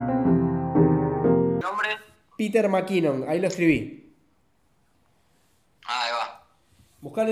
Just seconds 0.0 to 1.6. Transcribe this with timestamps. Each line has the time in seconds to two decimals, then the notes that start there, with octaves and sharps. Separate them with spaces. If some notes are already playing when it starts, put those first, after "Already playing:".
Already playing: C#2 B2
0.08 C4
0.25 F2 C3 E3
0.75 E2 C3 D#3
1.24 F2 C3 F3 A#3